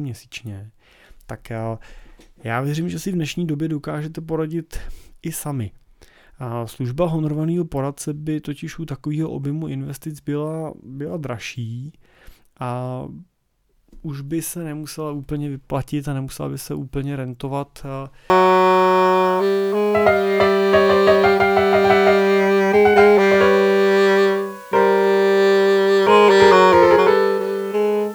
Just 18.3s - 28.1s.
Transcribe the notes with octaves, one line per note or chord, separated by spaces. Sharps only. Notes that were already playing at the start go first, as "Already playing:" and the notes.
Already playing: F#3 E5 F#5
G3
G#3
E5
G3 D#5 F5
G3 D5 E5
C#5 D#5
C5 D5
C#5 D#5
F5 G5
G3 F5 G5
E5 F#5
D#5 F5
G5
E5 F#5
D#5 F5
G#3 G5
F#5
G#3 F5 G5
G3
D5
B4 C#5
G3 A#4 C5
G#3 A#4 C5
G3
G#4 A#4
F#3
F3 A#4
A4
G#4 A#4
F#3
G3 A4 B4
G3
G#3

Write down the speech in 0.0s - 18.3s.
měsíčně, tak já, já věřím, že si v dnešní době dokážete poradit i sami. A služba honorovaného poradce by totiž u takového objemu investic byla, byla dražší a už by se nemusela úplně vyplatit a nemusela by se úplně rentovat, a